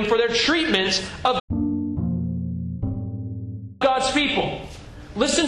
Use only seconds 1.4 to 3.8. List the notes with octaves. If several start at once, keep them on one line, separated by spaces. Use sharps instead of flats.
F#2 A#3 D4
F2 B2 F3 A#3
F#2 A2 G3 C4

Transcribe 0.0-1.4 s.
for their treatment of